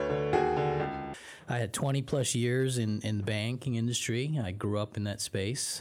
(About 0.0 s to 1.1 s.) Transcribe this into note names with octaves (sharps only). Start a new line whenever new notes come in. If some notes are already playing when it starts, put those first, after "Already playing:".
Already playing: D2 B4 C#5
D3
D#2 F#4 G#4
D3
C#2